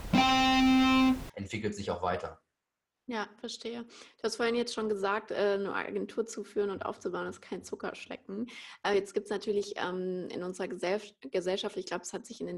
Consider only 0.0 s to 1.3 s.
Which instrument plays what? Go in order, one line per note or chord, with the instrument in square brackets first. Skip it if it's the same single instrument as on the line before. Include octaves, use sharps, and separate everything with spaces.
[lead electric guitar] C4 G5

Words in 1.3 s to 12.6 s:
entwickelt sich auch weiter. Ja, verstehe. Du hast vorhin jetzt schon gesagt, äh, eine Agentur zu führen und aufzubauen ist kein Zuckerschlecken. Jetzt gibt es natürlich ähm, in unserer Gesellschaft, ich glaube, es hat sich in den